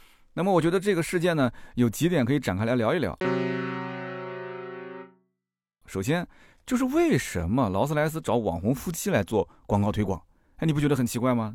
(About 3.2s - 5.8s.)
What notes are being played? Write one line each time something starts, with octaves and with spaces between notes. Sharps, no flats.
C3 F#3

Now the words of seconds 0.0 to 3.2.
那么我觉得这个事件呢，有几点可以展开来聊一聊。